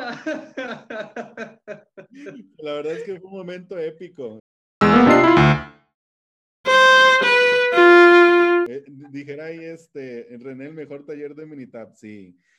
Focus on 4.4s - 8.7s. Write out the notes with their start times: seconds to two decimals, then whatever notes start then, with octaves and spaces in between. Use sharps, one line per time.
4.81 E2 G#3 E6
4.93 A#3 B3
5.06 C3 D4 F4 D#5 C7
5.24 E4 F4
5.37 D2
6.67 C5
7.24 B4
7.74 F4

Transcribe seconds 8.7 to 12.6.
Eh, dijera ahí, este, René, el mejor taller de Minitab, sí.